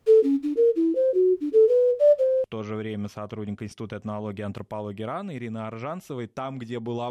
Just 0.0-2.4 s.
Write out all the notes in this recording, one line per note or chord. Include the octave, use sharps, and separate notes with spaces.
A4
C#4
D4
A#4
E4
C5
F#4
D4
A4
B4
D5
C5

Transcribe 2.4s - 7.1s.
то же время сотрудник Института этнологии и антропологии РАН Ирина Аржанцевой, там, где была